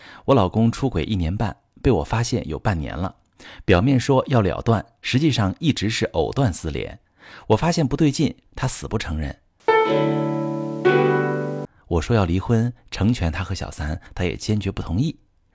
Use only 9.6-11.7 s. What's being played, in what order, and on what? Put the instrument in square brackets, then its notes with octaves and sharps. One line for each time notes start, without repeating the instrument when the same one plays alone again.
[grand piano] A4
[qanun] D3 F#3 A3 E4
[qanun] D3 G3 B3 [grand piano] F#4